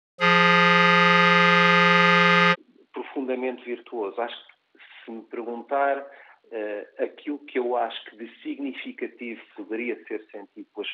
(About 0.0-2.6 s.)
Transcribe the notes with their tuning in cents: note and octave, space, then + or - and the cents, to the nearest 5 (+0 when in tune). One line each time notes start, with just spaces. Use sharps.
F3 +0 G#4 +0